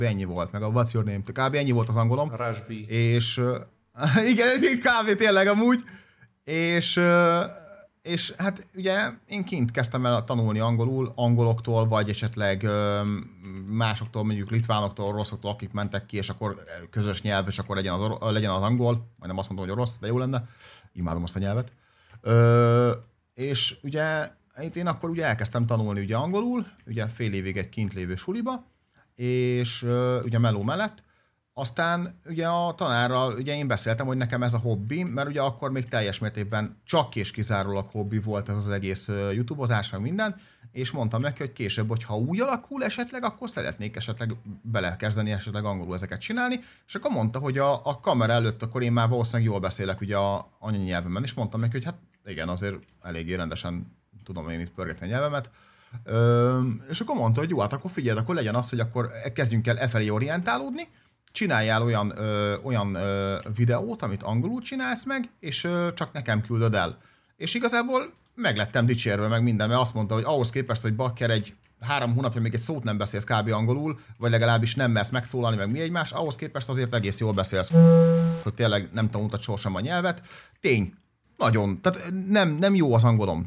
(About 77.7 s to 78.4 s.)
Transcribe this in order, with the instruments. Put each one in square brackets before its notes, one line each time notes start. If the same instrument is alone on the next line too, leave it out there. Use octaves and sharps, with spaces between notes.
[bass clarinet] E3